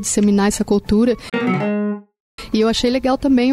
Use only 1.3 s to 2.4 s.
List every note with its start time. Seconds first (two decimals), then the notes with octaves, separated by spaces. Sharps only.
1.34 A#3
1.40 B2
1.47 F#3
1.54 D3
1.60 G#3